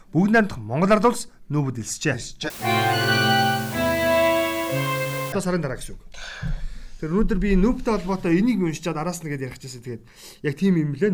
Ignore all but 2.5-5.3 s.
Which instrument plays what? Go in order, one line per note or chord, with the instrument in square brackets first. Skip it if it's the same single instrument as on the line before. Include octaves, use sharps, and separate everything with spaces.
[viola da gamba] A2 C3 A3 [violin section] F4 F#4 G5
[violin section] G4 F#6
[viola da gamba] E2 [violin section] E4
[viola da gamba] C#5
[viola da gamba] C#3 [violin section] C5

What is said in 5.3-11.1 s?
Одоо сарын дараа гэсэн үг. Тэр өнөөдөр би нүүбтэй холбоотой энийг уншичаад араас нэгэд ярих гэсэн. Тэгээд яг тийм юм лээ.